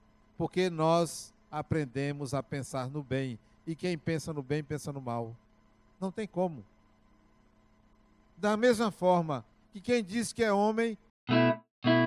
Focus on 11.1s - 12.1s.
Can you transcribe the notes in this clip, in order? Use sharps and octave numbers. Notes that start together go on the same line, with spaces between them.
B2 A3 E4
B2 A3 E4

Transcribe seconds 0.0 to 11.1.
porque nós aprendemos a pensar no bem. E quem pensa no bem, pensa no mal. Não tem como. Da mesma forma que quem diz que é homem,